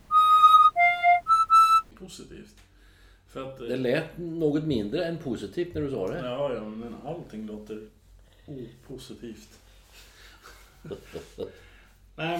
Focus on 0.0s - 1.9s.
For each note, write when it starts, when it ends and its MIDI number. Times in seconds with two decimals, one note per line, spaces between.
0.11 0.66 87
0.76 1.15 77
1.27 1.42 88
1.50 1.77 88